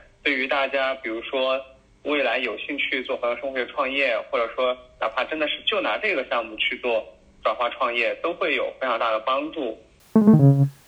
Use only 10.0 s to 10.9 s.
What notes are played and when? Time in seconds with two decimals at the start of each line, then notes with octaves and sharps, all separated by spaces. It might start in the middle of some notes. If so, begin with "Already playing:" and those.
10.16 A3
10.22 G#3
10.27 A3
10.33 D#3
10.39 C#3